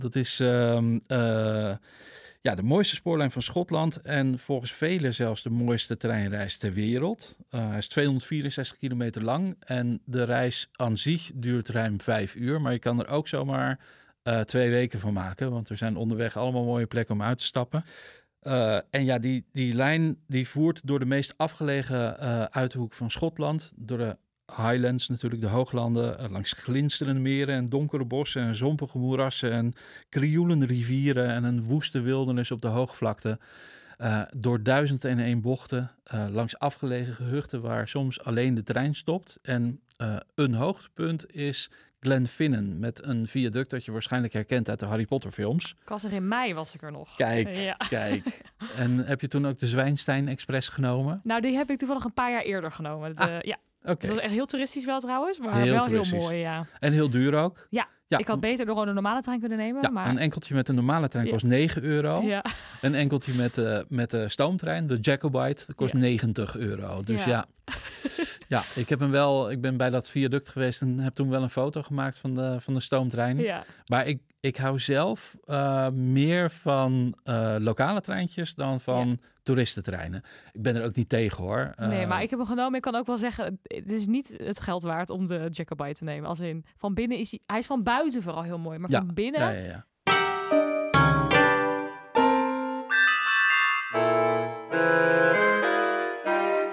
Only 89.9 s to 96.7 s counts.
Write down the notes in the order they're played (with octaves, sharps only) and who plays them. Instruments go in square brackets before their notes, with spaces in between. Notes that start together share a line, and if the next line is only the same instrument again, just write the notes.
[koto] G4 E5 F#5 [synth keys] A#5
[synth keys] D4 D#5 D7
[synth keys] C#2 C3 D#3 [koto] C#4
[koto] D4 G4 [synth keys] B4 G5
[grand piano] C4 A#4 A5
[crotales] D6 F#6 G6 A6 B6 E7
D#6 E6 B6 D#7 E7 F#7
C#6 E6 F#6 D#7 E7 F#7
C#6 D6 A6 C7 F7
[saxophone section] A#2 E4 A4
C#3 E3 F3 E4 A#4 C5
G#3 C5
E4 F#4 G#4 A#4 D5 F5
G3 D#4 F4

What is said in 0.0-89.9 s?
Dat is ehm, eh, ja, de mooiste spoorlijn van Schotland en volgens velen zelfs de mooiste treinreis ter wereld. Eh, hij is 264 kilometer lang en de reis aan zich duurt ruim vijf uur, maar je kan er ook zomaar eh, twee weken van maken, want er zijn onderweg allemaal mooie plekken om uit te stappen. Eh, en ja, die, die lijn die voert door de meest afgelegen uithoek van Schotland. Door de Highlands natuurlijk, de hooglanden. eh, langs glinsterende meren en donkere bossen en zompige moerassen. En krioelende rivieren en een woeste wildernis op de hoogvlakte. Eh, door duizend en één bochten. eh, langs afgelegen gehuchten waar soms alleen de trein stopt. En een hoogtepunt is Glenfinnan. Met een viaduct dat je waarschijnlijk herkent uit de Harry Potter films. Ik was er in mei, was ik er nog. Kijk, Ja. kijk. En heb je toen ook de Zwijnstein Express genomen? Nou, die heb ik toevallig een paar jaar eerder genomen. De, Ah. Ja, Oké. Het was echt heel toeristisch wel trouwens, maar Heel wel heel mooi, ja. En heel duur ook. Ja, Ja, ik had beter gewoon een normale trein kunnen nemen, ja, maar... een enkeltje met een normale trein Ja. kost 9 euro. ja. Een enkeltje met, de met de stoomtrein, de Jacobite, kost Ja. 90 euro. Dus ja. Ja. ja, ik heb hem wel. Ik ben bij dat viaduct geweest en heb toen wel een foto gemaakt van de, van de stoomtrein. ja. Maar ik, ik hou zelf eh, meer van eh, lokale treintjes dan van toeristentreinen. Ik ben er ook niet tegen hoor. Nee, Eh, maar ik heb hem genomen. Ik kan ook wel zeggen, het is niet het geld waard om de Jacobite te nemen. Als in, van binnen is hij... Hij is van buiten vooral heel mooi, maar Ja, van binnen Ja, ja, ja.